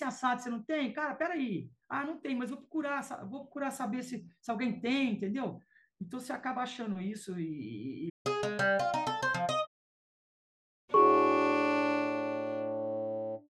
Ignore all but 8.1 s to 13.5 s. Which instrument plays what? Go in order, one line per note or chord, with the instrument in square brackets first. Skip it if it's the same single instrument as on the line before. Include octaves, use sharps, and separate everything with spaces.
[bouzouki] G#4
G#3
G3
F4
D#4
A4
C5
F3
D#5
[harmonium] A2 [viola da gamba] D4 [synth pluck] E4 F#4 G#4 [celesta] C#6